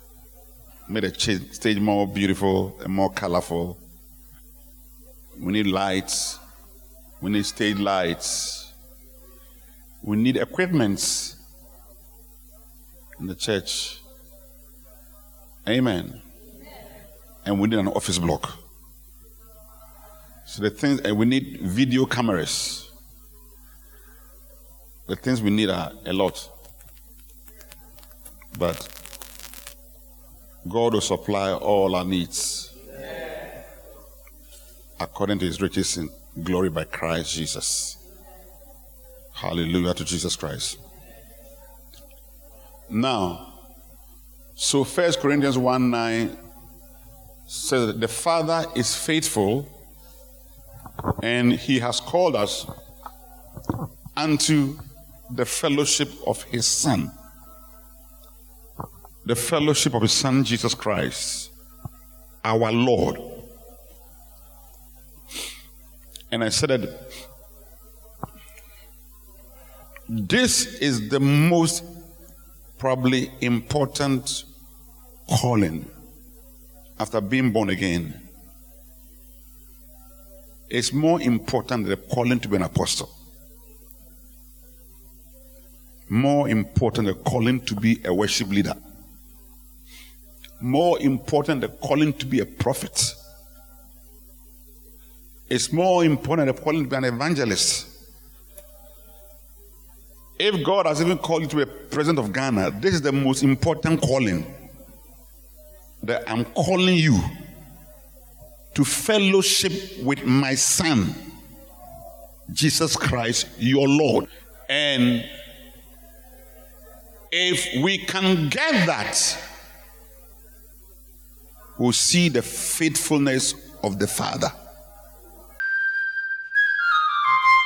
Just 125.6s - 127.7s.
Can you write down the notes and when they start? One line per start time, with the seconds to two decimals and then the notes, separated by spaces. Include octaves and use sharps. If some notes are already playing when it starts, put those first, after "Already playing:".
Already playing: G6
126.55 G#6
126.67 G6
126.79 F6
126.92 D#6
127.08 D6
127.24 C6
127.42 C6